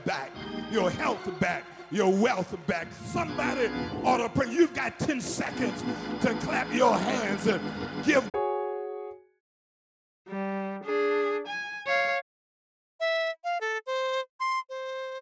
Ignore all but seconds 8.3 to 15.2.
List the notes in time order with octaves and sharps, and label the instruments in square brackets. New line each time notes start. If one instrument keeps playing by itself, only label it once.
[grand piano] F#4 G#4 C#5 G#5
[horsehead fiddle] G3
D4 G#4
G#5
C#5 F5
[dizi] E5
F5
A4
C5
C6
C5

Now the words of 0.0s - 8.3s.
back, your health back, your wealth back? Somebody ought to pray. You've got 10 seconds to clap your hands and give